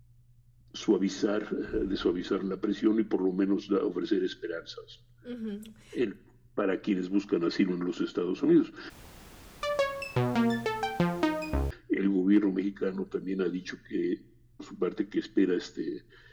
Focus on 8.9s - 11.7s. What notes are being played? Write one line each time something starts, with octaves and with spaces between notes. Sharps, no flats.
D5
C#5
E7
B2
A#3
A6
A4
G5
F3
D#4
D#7
C#2